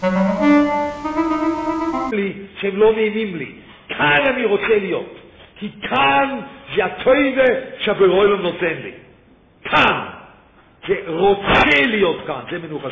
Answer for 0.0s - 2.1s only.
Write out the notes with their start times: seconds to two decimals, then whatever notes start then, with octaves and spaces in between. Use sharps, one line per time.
0.03 F#3
0.15 G3
0.28 G#3
0.41 D4
1.04 D#4
1.17 E4
1.30 D#4
1.42 E4
1.55 D#4
1.68 E4
1.80 E4
1.93 C4